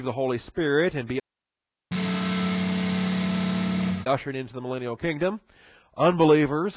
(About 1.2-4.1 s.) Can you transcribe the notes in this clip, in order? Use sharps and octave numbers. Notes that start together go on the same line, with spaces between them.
F#2 A3